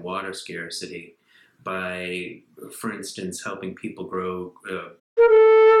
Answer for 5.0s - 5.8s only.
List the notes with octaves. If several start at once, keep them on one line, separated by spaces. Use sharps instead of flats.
A#4
A4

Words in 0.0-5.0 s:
water scarcity by, for instance, helping people grow, uh,